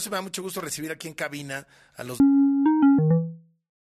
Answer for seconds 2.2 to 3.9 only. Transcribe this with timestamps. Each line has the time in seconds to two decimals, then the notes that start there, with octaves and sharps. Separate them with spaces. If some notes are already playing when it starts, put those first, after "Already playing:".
Already playing: C#4
2.66 D#4
2.82 C#4
2.98 D#3
3.10 E3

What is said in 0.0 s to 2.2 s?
eso me da mucho gusto recibir aquí en cabina a los